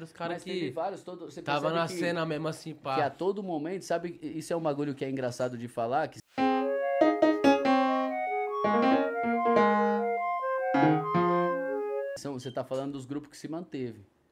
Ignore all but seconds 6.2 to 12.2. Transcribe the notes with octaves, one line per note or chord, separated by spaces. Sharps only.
C4 G#4
C#5
F5
D#4 G#4
D#4 G#4
C#4 C#5
C4 C#6
D#5
F#5
G#4
C#6
G#3
A#3 D#5
C4
C#4 A#4
F5
A#3
C6
A#3
G#3 A#4
A#4
F5
C6
C5
F#5
C#3
D#3 G#4
C6
F3
C5
C#4
G#4
C#5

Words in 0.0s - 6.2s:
os caras que vários, todo, você tava na que- cena mesmo assim, pá. Que a todo momento, sabe, isso é um bagulho que é engraçado de falar, que